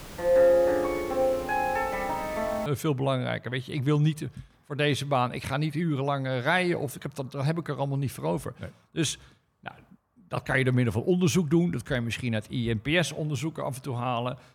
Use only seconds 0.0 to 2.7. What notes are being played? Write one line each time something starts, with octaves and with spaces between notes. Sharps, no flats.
F3
C#3
D3
C#6
C4
G#5
A4
G3
D#4
A3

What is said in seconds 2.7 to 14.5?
eh, veel belangrijker. Weet je, ik wil niet voor deze baan, ik ga niet urenlang rijden of ik heb dat, daar heb ik er allemaal niet voor over. Nee. Dus nou, dat kan je door middel van onderzoek doen. Dat kan je misschien uit INPS-onderzoeken af en toe halen.